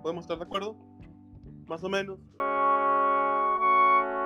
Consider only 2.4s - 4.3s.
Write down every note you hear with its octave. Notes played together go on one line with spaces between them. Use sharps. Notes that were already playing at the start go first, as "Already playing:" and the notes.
Already playing: G#3 C#4 F#4 C#6
C#6
A3 C#4 F#4 C#6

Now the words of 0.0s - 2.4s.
¿Podemos estar de acuerdo? Más o menos.